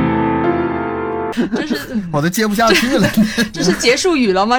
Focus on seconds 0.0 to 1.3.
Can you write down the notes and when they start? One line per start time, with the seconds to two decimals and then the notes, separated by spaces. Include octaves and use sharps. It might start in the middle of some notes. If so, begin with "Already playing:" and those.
Already playing: E2 C3 E3 A3 C4 A4
0.44 F4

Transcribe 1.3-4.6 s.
这是我都接不下去了。这是结束语了吗？